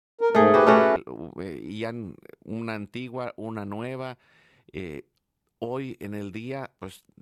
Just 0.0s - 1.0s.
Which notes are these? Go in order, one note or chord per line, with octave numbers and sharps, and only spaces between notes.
A#4
G#2 A3 G#4
F#4 G4 B4
A3 C#4 F#4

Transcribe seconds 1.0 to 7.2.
y una antigua, una nueva. hoy en el día, pues